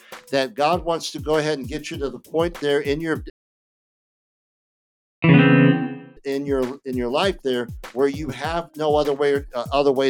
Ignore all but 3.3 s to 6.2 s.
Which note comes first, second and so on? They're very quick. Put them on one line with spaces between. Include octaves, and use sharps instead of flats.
E3 C#3 B3 C4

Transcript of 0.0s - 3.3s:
That God wants to go ahead and get you to the point there in your